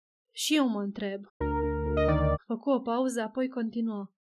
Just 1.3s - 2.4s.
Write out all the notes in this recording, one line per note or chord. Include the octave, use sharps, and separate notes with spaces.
D2 A#4
D2
D2
D#5
D#3 D5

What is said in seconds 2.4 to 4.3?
Făcu o pauză, apoi continuă.